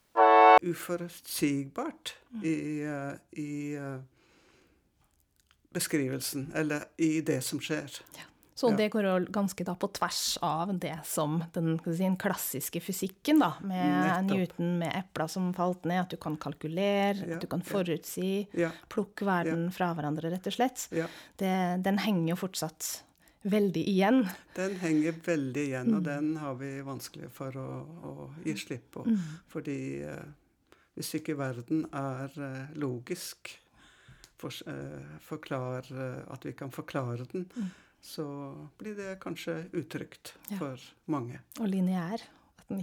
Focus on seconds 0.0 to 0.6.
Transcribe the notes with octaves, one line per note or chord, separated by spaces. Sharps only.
E4 A4 C#5 F#5